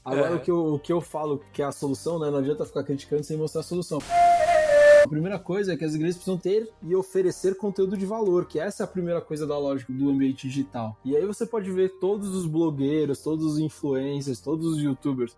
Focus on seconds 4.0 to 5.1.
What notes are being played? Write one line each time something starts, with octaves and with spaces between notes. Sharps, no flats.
F5
D#5
F5
D#5
D5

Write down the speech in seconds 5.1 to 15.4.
A primeira coisa é que as igrejas precisam ter e oferecer conteúdo de valor, que essa é a primeira coisa da lógica do ambiente digital. E aí você pode ver todos os blogueiros, todos os influencers, todos os youtubers.